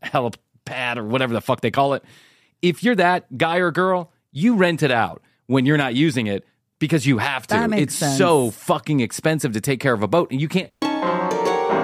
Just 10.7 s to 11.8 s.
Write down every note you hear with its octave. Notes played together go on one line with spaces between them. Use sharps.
C#4 D#4 A5 C#6
F#2 F3 C5
F#3
A4 A#4 D5
G4 C#5 D5 F#5
E2 G2 C3